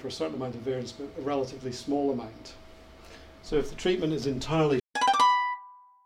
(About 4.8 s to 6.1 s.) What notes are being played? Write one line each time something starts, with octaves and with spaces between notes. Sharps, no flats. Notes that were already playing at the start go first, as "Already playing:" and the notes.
G#5
B5
G5
D6
B5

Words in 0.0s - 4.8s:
for a certain amount of variance, but a relatively small amount. So if the treatment is entirely